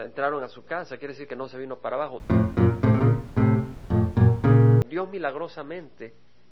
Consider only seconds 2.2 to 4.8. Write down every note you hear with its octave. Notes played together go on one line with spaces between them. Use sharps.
F2 A2
F#2 A#2
A2 C3
C3
A#2 C#3
A2 C3
F2 A2
F#2 A#2
A#2 C#3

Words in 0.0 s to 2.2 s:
Entraron a su casa, quiere decir que no se vino para abajo.